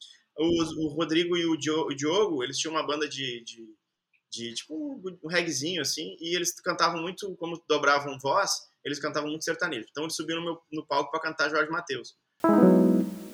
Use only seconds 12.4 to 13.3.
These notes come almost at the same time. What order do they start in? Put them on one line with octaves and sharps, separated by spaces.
E4 G#3 D#4 B3 F#3